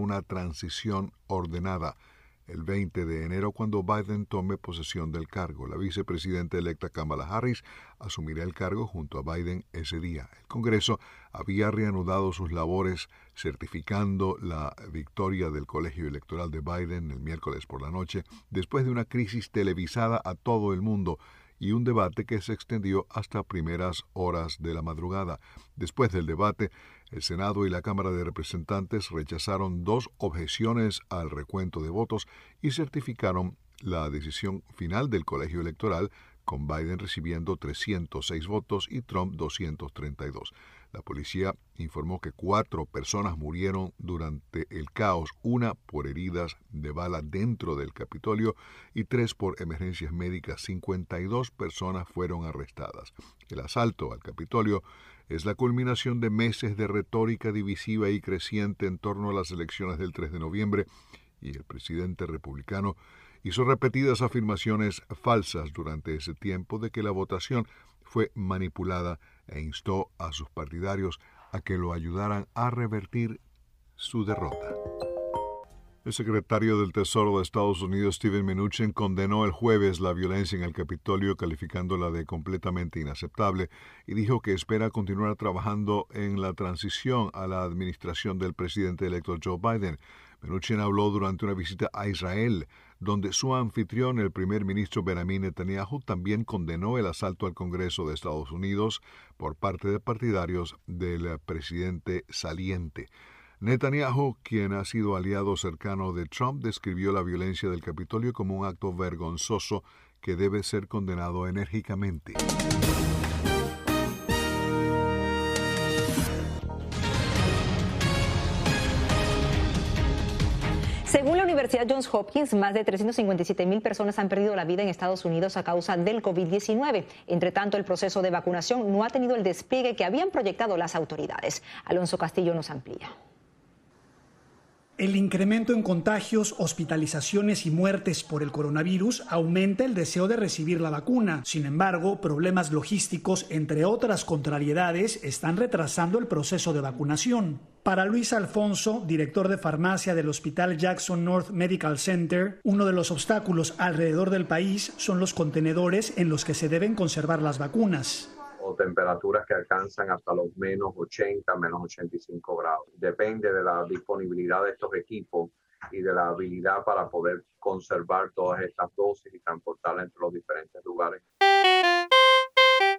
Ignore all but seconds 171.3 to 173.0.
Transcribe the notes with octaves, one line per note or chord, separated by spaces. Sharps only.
G4
F#4
F4
C5
C5
G4